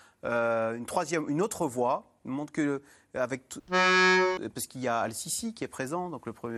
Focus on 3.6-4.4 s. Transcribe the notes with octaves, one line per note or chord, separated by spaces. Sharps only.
F#3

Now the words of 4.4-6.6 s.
parce qu'il y a Al-Sisi qui est présent, donc le,